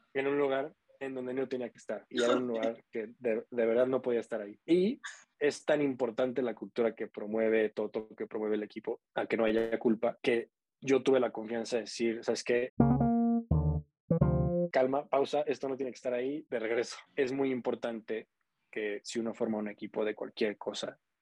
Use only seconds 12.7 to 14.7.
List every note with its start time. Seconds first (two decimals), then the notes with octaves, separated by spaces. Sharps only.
12.79 C#2 C#3 A#3
12.90 B3
13.00 A#3
13.50 D#2 D3
14.10 E3
14.20 D2 C3 F3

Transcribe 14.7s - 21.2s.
Calma, pausa, esto no tiene que estar ahí, de regreso. Es muy importante que si uno forma un equipo de cualquier cosa,